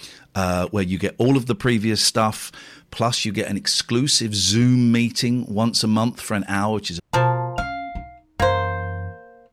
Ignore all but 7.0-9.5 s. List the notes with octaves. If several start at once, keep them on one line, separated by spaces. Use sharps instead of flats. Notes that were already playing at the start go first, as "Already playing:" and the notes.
B2 F3 A#4 A5
C#4 F5
D#4
F#2 E3 A#3 C5